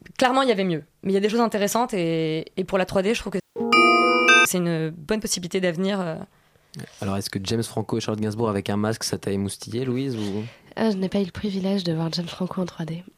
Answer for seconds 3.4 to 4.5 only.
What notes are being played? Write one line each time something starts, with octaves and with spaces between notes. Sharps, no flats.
A#3 G#4 A#4
B3 E4 F4 D#6 D7
B4
A4 D#6 G6 E7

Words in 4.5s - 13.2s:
c'est une bonne possibilité d'avenir. euh. Alors, est-ce que James Franco et Charlotte Gainsbourg avec un masque, ça t'a émoustillé, Louise ou... Ah, je n'ai pas eu le privilège de voir James Franco en 3D.